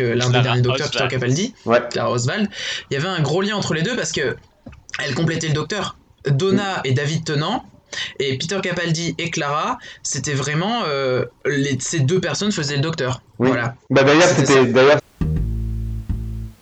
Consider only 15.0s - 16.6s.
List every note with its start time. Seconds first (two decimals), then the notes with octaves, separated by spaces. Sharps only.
15.21 D#2
15.36 A1
16.09 A1